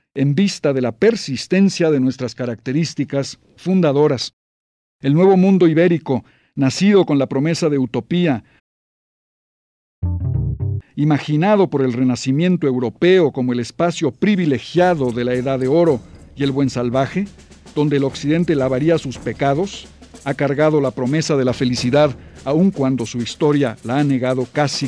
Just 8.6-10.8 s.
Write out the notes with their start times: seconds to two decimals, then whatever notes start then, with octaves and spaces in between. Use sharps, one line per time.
10.03 F2 D4
10.20 F#2 C3
10.34 C#2 G#2 C3 D#3
10.60 G2 C3